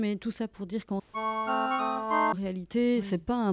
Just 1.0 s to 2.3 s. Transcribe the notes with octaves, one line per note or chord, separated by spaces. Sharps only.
A3 C#6
C4 F6
C#6
A3 D#6
D#4 C6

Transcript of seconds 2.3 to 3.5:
réalité, ce c'est pas un